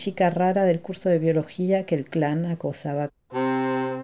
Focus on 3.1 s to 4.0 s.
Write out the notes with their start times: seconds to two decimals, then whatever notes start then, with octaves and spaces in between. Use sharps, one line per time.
3.34 C3 C4